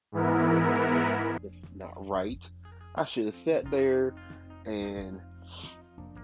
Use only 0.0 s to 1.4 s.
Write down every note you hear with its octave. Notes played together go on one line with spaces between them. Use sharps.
G#2 E3 B3 E4 A#4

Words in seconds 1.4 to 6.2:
that's not right. I should have sat there and